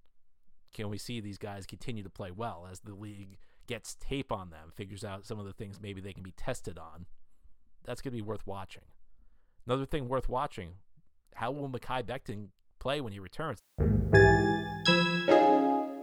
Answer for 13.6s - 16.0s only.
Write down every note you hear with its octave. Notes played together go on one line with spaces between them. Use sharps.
A1 D#2 G#2
B1 G#2 E3 G4 G#5 A6
F3 B5 E6 G#6
C#4 D#4 F4 G#4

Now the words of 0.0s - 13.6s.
Can we see these guys continue to play well as the league gets tape on them, figures out some of the things maybe they can be tested on? That's going to be worth watching. Another thing worth watching: how will Mekhi Becton play when he returns?